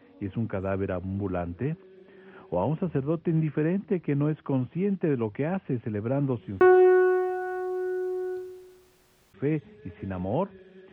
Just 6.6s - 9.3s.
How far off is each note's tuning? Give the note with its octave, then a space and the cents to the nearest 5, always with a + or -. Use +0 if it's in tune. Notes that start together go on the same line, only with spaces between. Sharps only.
F#4 -10